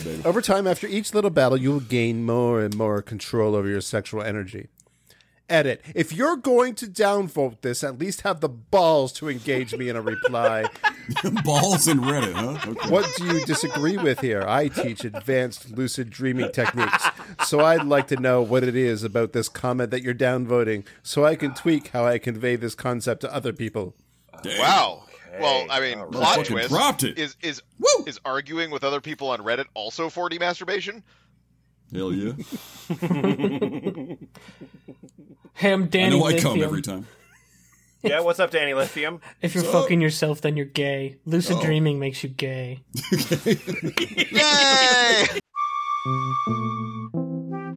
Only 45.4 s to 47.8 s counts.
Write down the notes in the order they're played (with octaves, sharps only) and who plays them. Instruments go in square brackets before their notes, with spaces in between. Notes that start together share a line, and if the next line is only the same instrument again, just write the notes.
[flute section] C#6 D6
[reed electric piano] C3
A#2 A3
E3 C4
[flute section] G4